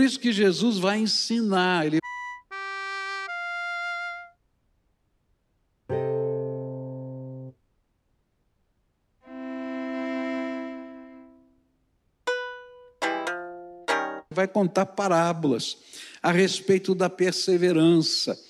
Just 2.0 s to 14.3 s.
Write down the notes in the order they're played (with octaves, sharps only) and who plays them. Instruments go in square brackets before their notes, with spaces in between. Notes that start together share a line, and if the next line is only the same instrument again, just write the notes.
[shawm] B5
G4
F5
[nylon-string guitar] C3 G4 A4 D#5
[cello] C4 E4
[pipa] B4
E3 G3 G#3 E4
F3
D#3 G3 C#4 A#4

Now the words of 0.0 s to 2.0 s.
isso que Jesus vai ensinar, ele